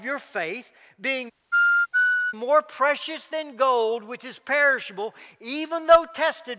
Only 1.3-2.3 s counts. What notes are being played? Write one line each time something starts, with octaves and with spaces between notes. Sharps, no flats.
F6
F#6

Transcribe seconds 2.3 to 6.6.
more precious than gold, which is perishable, even though tested